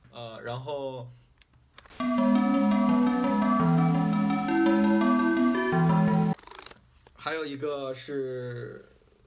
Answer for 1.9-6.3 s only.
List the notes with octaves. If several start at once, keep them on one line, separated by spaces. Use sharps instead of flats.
B3
G#3
C#4
G#3
B3
F#3
C#4
G#3
B3
E3
C#4
G#3
C#4
C#4
E4
G#3
E4
B3
E4
B3
F#4
E3
G#3
E3